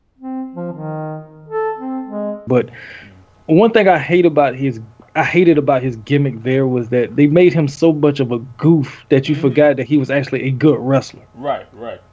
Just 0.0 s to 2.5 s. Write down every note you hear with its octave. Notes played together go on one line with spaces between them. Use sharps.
C4
F3
D#3
A4
C4
G#3